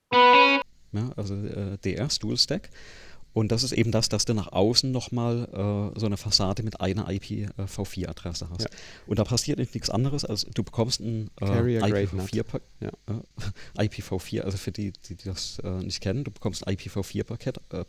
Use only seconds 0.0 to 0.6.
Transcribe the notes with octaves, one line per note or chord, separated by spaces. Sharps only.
B3 B4
C#4